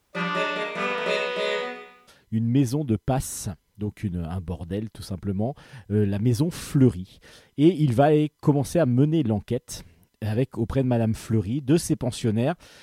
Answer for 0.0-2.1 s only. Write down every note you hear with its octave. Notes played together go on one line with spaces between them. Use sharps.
F3 G3 D4
F#3 G#3
G#3 A#3
G3 A3 B3
A#3
A3
F#3 G#3
F#3 G#3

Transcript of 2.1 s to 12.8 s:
une maison de passe donc un bordel tout simplement, euh, la maison Fleury. Et il va commencer à mener l'enquête auprès de Madame Fleury, de ses pensionnaires